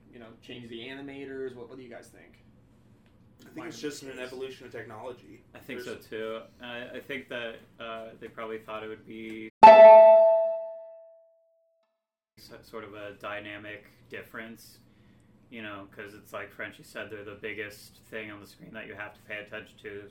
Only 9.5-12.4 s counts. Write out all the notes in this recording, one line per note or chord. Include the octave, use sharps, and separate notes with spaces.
E5 A5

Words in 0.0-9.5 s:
you know changed the animators? What, what do you guys think? I think it's just an evolution of technology. I think so too. I, I think that uh, they probably thought it would be